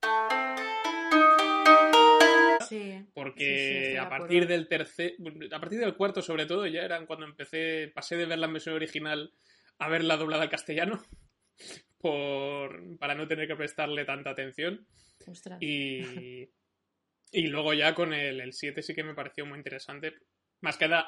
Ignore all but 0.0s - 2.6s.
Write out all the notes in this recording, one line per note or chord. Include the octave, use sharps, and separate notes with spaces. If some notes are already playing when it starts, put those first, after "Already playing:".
A3
C4
A4
E4
D#4
G4
D#4
A#4
E4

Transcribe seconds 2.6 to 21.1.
Sí. Sí, sí, Porque a partir del tercer. A partir del cuarto, sobre todo, ya eran cuando empecé. Pasé de ver la versión original a verla doblada al castellano. Por, para no tener que prestarle tanta atención. Ostras. Y, y luego ya con el, el 7 sí que me pareció muy interesante. Más que nada,